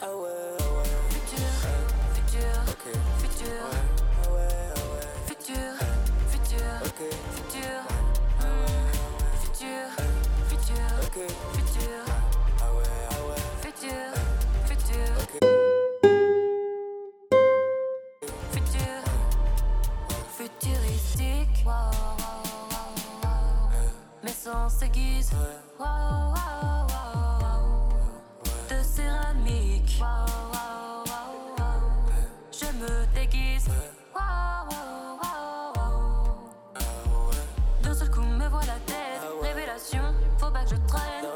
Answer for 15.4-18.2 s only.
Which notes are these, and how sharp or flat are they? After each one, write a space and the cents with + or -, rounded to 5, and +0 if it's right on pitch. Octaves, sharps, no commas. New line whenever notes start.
B4 +35
G#4 -40
C5 +5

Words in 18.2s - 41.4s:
futur. Futuristique. Wow, wow, wow, wow. Mes sens s'aiguisent. Wow. Faut pas que je traîne.